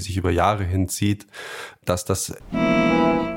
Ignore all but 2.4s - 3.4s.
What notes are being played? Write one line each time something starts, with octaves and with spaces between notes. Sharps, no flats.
E1 F3 A#3 E4
E3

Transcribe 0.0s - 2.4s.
sich über Jahre hinzieht, dass das